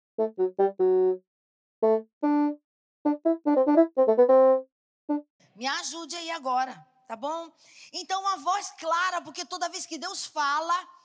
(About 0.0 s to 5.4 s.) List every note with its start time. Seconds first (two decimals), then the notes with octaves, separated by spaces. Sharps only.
0.19 A3
0.39 F#3
0.59 G3
0.80 F#3
1.83 A3
2.23 D4
3.05 D4
3.26 E4
3.47 D4
3.57 C4
3.67 D4
3.77 E4
3.98 C4
4.08 A3
4.18 B3
4.29 C4
5.09 D4